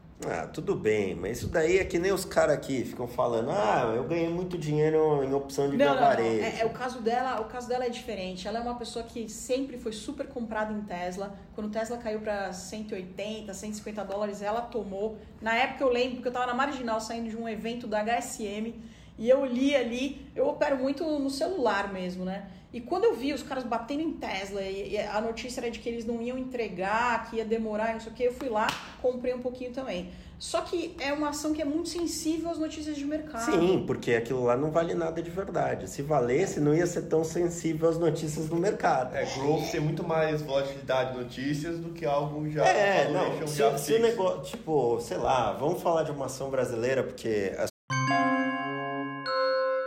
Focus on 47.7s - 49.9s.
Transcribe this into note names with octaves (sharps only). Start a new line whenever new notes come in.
C3 C6 G6 C#7
C4 C#4 F5 G#6 F7
C#3
C5 E6 F#6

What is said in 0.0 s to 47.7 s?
Ah, tudo bem, mas isso daí é que nem os caras aqui ficam falando, ah, eu ganhei muito dinheiro em opção de Não, não, não. É, é o caso dela, o caso dela é diferente. Ela é uma pessoa que sempre foi super comprada em Tesla. Quando o Tesla caiu para 180, 150 dólares, ela tomou. Na época eu lembro que eu tava na marginal saindo de um evento da HSM e eu li ali, eu opero muito no celular mesmo, né? E quando eu vi os caras batendo em Tesla e, e a notícia era de que eles não iam entregar, que ia demorar, e não sei o que, eu fui lá, comprei um pouquinho também. Só que é uma ação que é muito sensível às notícias de mercado. Sim, porque aquilo lá não vale nada de verdade. Se valesse, não ia ser tão sensível às notícias do mercado. É, growth tem muito mais volatilidade de notícias do que algo já É, não, já se, se o negócio, tipo, sei lá, vamos falar de uma ação brasileira, porque as